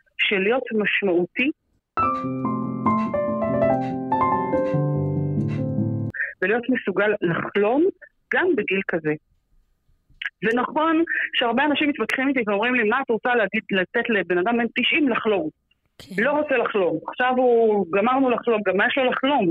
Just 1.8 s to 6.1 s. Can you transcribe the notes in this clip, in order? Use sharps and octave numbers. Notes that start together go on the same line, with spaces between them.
E6
C4 D6
C3
A3 C6
A3
A3 C6
A3
D5
A3
E5
C3 D5
E5
C4 G5
C3
C4 A5
C6
G3 A5
D4 C5
D3
G2
D3
A2
C4
A2